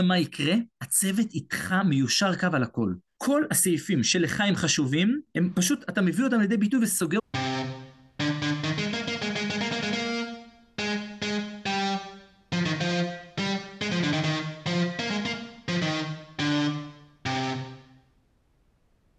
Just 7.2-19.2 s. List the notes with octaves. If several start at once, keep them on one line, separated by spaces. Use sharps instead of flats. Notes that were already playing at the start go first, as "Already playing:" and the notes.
C3
D3
D3
D#3
G#3
A#3
A#3
G#3
G#3
G#3
A#3
A#3
G#3
A#3
G#3
G#3
G3
F3
D#3
F3
G3
G#3
F3
D3
D#3
D#3
F3
A#3
G#3
A#3
F3
D#3
D3
C3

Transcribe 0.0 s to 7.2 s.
מה יקרה, הצוות איתך מיושר קו על הכל. כל הסעיפים שלך הם חשובים, הם פשוט, אתה מביא אותם לידי ביטוי וסוגר